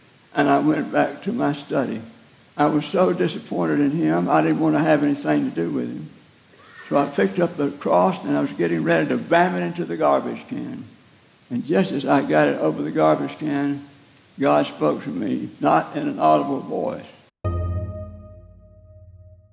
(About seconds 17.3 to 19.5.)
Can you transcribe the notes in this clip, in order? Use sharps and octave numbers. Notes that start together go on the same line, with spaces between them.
G#1 F2 G#2 D#5